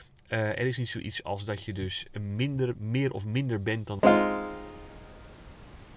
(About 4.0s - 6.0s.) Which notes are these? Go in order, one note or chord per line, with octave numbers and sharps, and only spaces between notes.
G#3 C4 D#4 F4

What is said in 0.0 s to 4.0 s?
Eh, er is niet zoiets als dat je dus minder, meer of minder bent dan